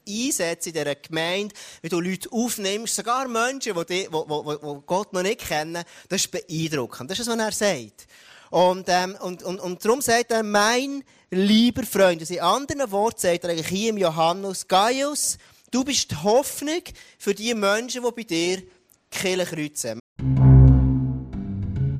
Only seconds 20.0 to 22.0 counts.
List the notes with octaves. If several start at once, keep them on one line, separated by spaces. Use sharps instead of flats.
C2
C2
B3
G2
E2
C#3